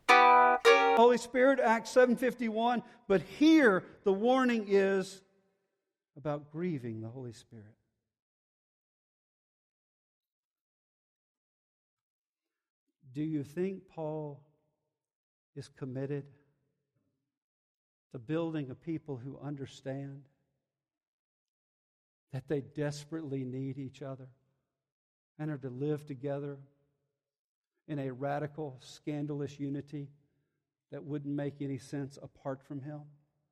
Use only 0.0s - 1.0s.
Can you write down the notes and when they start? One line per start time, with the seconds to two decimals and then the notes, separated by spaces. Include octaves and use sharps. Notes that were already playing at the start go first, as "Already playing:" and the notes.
0.09 B3 E4 G4
0.65 C#4 G4 A#4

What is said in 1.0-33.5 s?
Holy Spirit, Acts 7:51. But here the warning is about grieving the Holy Spirit. Do you think Paul is committed to building a people who understand that they desperately need each other and are to live together in a radical, scandalous unity that wouldn't make any sense apart from Him?